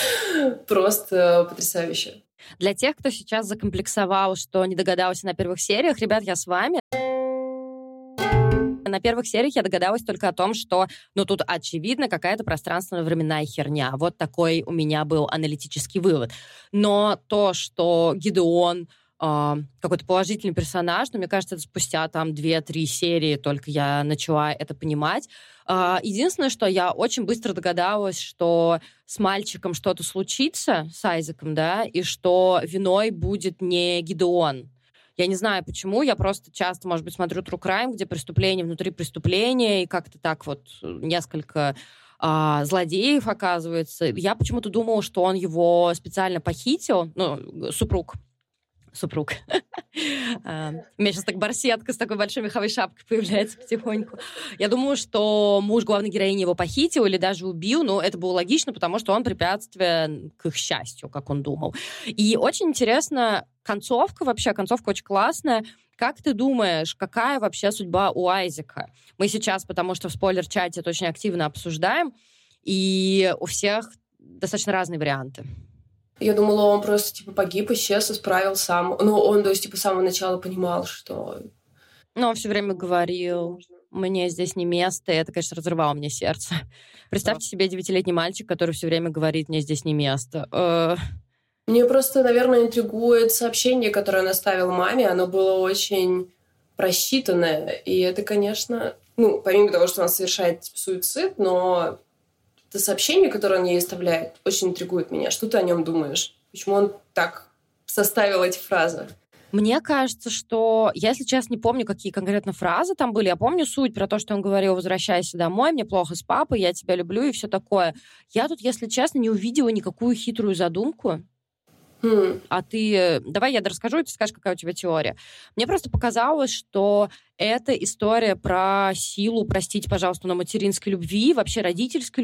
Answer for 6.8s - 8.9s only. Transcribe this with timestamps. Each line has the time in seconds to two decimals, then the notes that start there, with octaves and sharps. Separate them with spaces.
6.93 C4
8.18 A3 G4 G#4
8.32 B2
8.51 C4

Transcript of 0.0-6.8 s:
Просто потрясающе. Для тех, кто сейчас закомплексовал, что не догадался на первых сериях, ребят, я с вами.